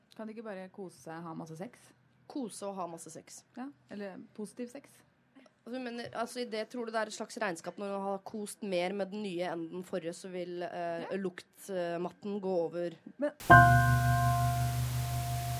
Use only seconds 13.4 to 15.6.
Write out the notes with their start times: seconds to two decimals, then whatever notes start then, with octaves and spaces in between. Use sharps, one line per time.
13.50 D2 B2 F5 C6 F#6 G6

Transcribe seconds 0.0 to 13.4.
Kan de ikke bare kose ha masse sex? Kose og ha masse sex. Ja, Eller positiv sex? Altså, mener, altså, i det Tror du det er et slags regnskap når hun har kost mer med den nye enn den forrige, så vil eh, luktmatten gå over Men